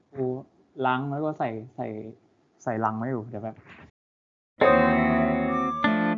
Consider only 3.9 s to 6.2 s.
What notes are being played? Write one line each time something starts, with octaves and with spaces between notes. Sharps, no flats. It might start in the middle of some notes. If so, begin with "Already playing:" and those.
D#2 E3 C4 F#4 C5 C#5 D#6
E5
D6
F3 A3 D4